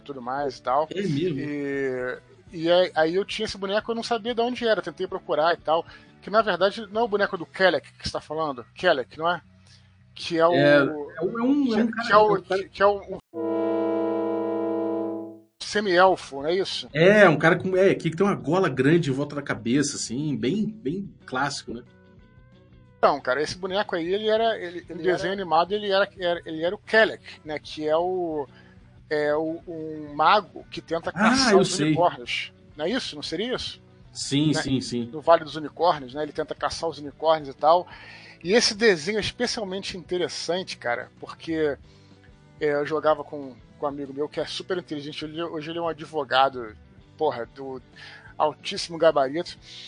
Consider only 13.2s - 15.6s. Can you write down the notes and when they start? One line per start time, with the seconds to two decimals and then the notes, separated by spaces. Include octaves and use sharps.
13.36 A2 G#3 E4 A#4